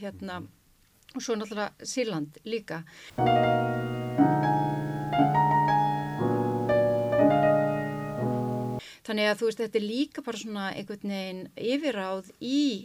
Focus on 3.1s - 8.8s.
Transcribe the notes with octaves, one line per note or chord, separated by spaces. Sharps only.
B2 A#3 D#4 F#5
F5
D#5
F5
D3 F3 G#3 D#4 F#5
G#5
F5
D3 G#3 D4 F#5
A#5
A#5
G#5
A#2 F#3 B3 D4
D5
D5
D3 G#3 D4 D#5
F5
D#5
B2 G#3 B3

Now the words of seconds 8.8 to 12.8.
Þannig að þú veist þetta er líka bara svona einhvern veginn yfiráð í